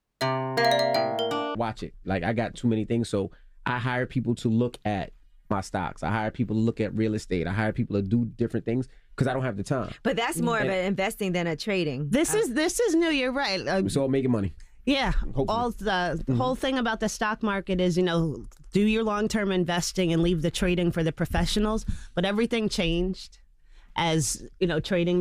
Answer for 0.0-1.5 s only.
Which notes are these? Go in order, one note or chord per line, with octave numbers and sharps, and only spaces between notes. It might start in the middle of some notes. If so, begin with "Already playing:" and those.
C3 E5
A#3 F5
E5
D5
E5
A2 E5 G5
A#4
D4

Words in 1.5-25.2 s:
watch it. Like I got too many things. So I hire people to look at my stocks. I hire people to look at real estate. I hire people to do different things because I don't have the time. But that's more of an investing than a trading. This is this is new. You're right. Uh, It's all making money. Yeah. All the, the whole thing about the stock market is, you know, do your long term investing and leave the trading for the professionals. But everything changed as, you know, trading